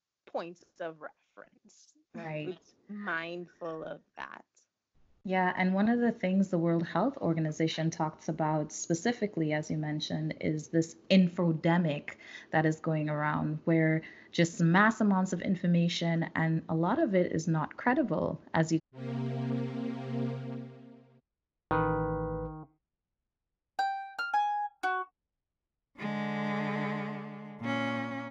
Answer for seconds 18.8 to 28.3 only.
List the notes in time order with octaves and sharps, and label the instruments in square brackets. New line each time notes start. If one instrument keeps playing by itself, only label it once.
[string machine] C3 A#3
[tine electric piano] A1 B4 [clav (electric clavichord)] D#3
[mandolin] G5
F6
G#5
F#4
[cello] D3 G#3
A#2 C#4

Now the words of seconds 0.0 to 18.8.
points of reference. Right. mindful of that. Yeah, and one of the things the World Health Organization talks about specifically, as you mentioned, is this infodemic that is going around where just mass amounts of information and a lot of it is not credible, as you